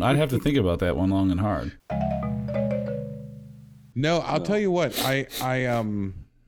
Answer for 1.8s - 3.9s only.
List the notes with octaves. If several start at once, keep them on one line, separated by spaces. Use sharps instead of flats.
D2 C#3 F3 G#3 D#5 F5
E5 F#5
D#5 F5
B2 G#3
D5
B2 G#3 C#5 D#5
C5 D5
D3 B4 C#5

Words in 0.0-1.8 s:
I'd have to think about that one long and hard.